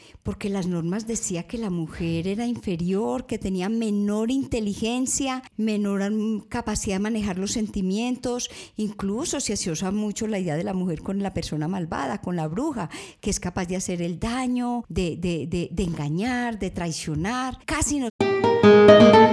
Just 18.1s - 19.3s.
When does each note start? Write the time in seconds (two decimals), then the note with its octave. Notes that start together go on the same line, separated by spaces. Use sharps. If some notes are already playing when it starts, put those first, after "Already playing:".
18.20 G4
18.44 A#4
18.63 G#3
18.88 D#5
19.00 A#3
19.13 A4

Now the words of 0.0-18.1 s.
porque las normas decía que la mujer era inferior, que tenía menor inteligencia, menor capacidad de manejar los sentimientos, incluso se asocia mucho la idea de la mujer con la persona malvada, con la bruja, que es capaz de hacer el daño, de, de, de, engañar, de traicionar, casi no